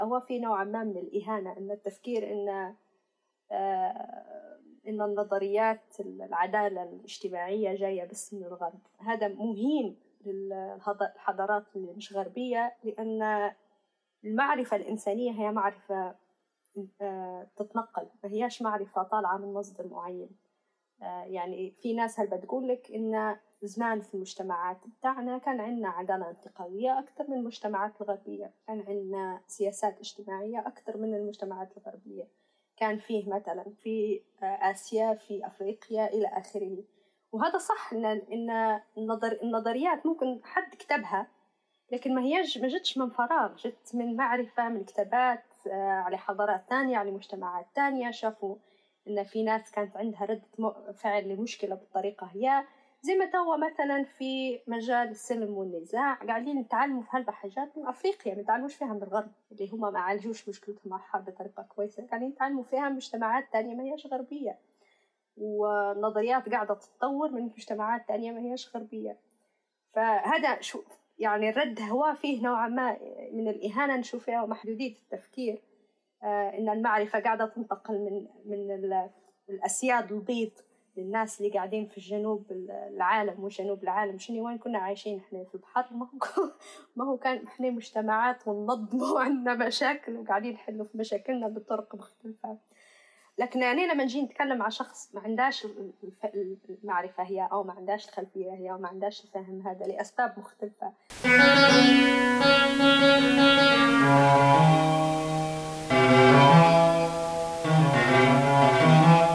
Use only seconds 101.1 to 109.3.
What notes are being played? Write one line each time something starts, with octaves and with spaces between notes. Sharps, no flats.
B3
C#4
C#4
B3
C#4
C#4
C#4
B3
C#4
C#4
A#3
A#3
C#3
C#3
C#3
D#3
B2
B2
C#3
E3
D#3
C#3
A#2
B2
C#3
C#3
B2
D#3
E3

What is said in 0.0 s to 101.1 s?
هو في نوع ما من الإهانة إن التفكير إن آه إن النظريات العدالة الاجتماعية جاية بس من الغرب. هذا مهين للحضارات اللي مش غربية لأن المعرفة الإنسانية هي معرفة آه، تتنقل. ما هياش معرفة طالعة من مصدر معين. آه، يعني في ناس هل بتقول لك إن زمان في المجتمعات بتاعنا كان عندنا عدالة انتقالية أكثر من المجتمعات الغربية. كان عندنا سياسات اجتماعية أكثر من المجتمعات الغربية. كان فيه مثلا في آسيا في أفريقيا إلى آخره. وهذا صح ان إن النظر النظريات ممكن حد كتبها لكن ما هيش ما جتش من فراغ. جت من معرفة من كتابات آه، على حضارات تانية على مجتمعات تانية. شافوا إن في ناس كانت عندها ردة فعل لمشكلة بالطريقة هي. زي ما توا مثلا في مجال السلم والنزاع قاعدين نتعلموا في هلبة حاجات من أفريقيا ما نتعلموش فيها من الغرب اللي هما ما عالجوش مشكلتهم مع الحرب بطريقة كويسة قاعدين نتعلموا فيها مجتمعات تانية ما هيش غربية. ونظريات قاعدة تتطور من مجتمعات تانية ما هيش غربية. فهذا شو يعني الرد هو فيه نوعا ما من الإهانة نشوف فيها محدودية التفكير. آه إن المعرفة قاعدة تنتقل من من الأسياد البيض للناس اللي قاعدين في الجنوب العالم وجنوب العالم. شنو وين كنا عايشين؟ إحنا في البحر. ما هو ما هو كان إحنا مجتمعات وننظم وعندنا مشاكل وقاعدين نحلوا في مشاكلنا بطرق مختلفة. لكن يعني لما نجي نتكلم مع شخص ما عندهاش المعرفة هي أو ما عندهاش الخلفية هي أو ما عندهاش الفهم هذا لأسباب مختلفة.